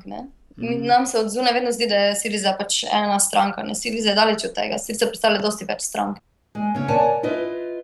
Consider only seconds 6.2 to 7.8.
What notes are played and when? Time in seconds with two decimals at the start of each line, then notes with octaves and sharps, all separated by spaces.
6.55 G#3
6.75 C#3 C#4
6.88 A#4 C#5 D5 F#5 G#5 A5
7.23 E4 F4 B4 D#5